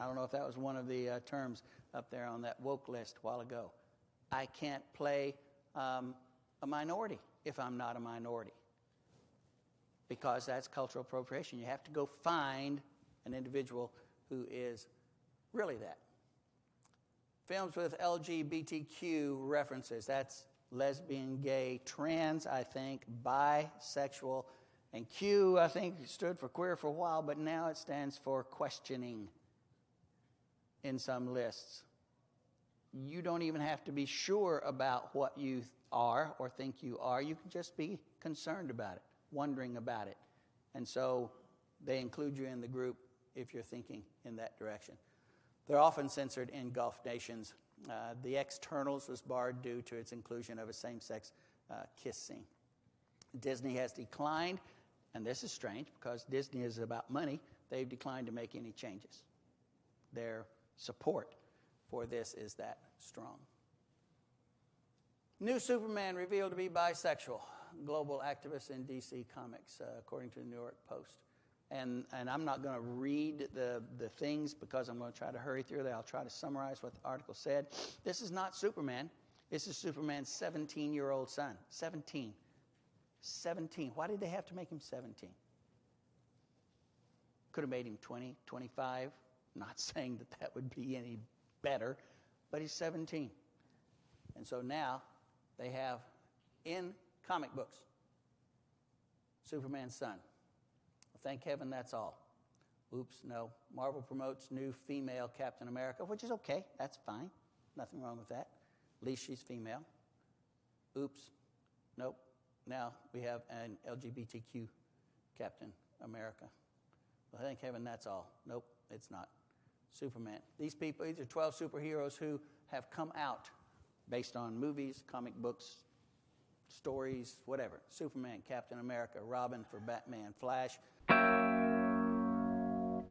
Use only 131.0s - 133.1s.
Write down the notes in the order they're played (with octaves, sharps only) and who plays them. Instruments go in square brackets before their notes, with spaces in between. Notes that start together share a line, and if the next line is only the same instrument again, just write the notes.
[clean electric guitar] F#2 A#3 C#5 E5 G5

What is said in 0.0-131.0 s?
I don't know if that was one of the uh, terms up there on that woke list a while ago. I can't play um, a minority if I'm not a minority because that's cultural appropriation. You have to go find an individual who is really that. Films with LGBTQ references that's lesbian, gay, trans, I think, bisexual, and Q, I think, stood for queer for a while, but now it stands for questioning in some lists. You don't even have to be sure about what you are or think you are. You can just be concerned about it, wondering about it. And so they include you in the group if you're thinking in that direction. They're often censored in Gulf nations. Uh, the Eternals was barred due to its inclusion of a same sex uh, kiss scene. Disney has declined, and this is strange because Disney is about money, they've declined to make any changes. Their support for this is that strong. New Superman revealed to be bisexual, global activist in DC Comics, uh, according to the New York Post and, and I'm not going to read the, the things because I'm going to try to hurry through that. I'll try to summarize what the article said. This is not Superman. This is Superman's 17 year old son. 17. 17. Why did they have to make him 17? Could have made him 20, 25. Not saying that that would be any better, but he's 17. And so now they have in comic books Superman's son. Thank heaven that's all. Oops, no. Marvel promotes new female Captain America, which is okay. That's fine. Nothing wrong with that. At least she's female. Oops. Nope. Now we have an LGBTQ Captain America. Well, thank heaven that's all. Nope, it's not. Superman. These people, these are 12 superheroes who have come out based on movies, comic books, stories, whatever. Superman, Captain America, Robin for Batman, Flash,